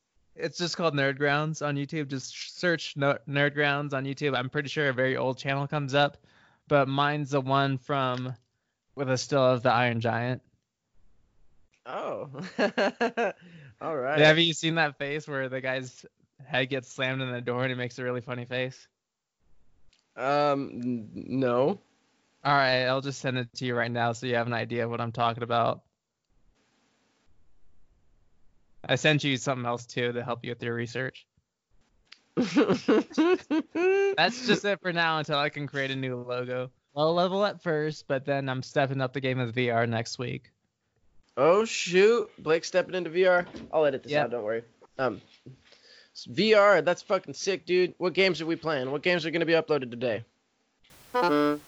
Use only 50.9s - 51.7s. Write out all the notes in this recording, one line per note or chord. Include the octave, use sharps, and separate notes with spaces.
B3
F3
D3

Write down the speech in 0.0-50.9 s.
It's just called Nerdgrounds on YouTube. Just search no- Nerdgrounds on YouTube. I'm pretty sure a very old channel comes up, but mine's the one from with a still of the Iron Giant. Oh, all right. Have you seen that face where the guy's head gets slammed in the door and he makes a really funny face? Um, no. All right, I'll just send it to you right now so you have an idea of what I'm talking about. I sent you something else too to help you with your research. That's just it for now until I can create a new logo. Low level at first, but then I'm stepping up the game with VR next week. Oh shoot, Blake stepping into VR. I'll edit this Yep. out. Don't worry. Um, VR. That's fucking sick, dude. What games are we playing? What games are going to be uploaded today?